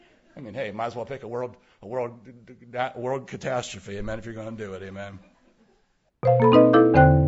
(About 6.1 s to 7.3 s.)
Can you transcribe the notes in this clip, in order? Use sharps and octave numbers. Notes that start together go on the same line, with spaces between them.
B2 C5 F5
A#3 A4 B5
C4 D#4 B4 D#5
E4 A4 F5 D6 G6
E2 D3 C4 C5 G5 F#6